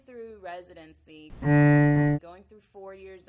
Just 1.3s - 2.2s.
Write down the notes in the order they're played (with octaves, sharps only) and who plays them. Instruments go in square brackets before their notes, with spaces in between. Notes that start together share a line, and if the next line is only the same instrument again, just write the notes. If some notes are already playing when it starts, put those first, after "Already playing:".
[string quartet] D3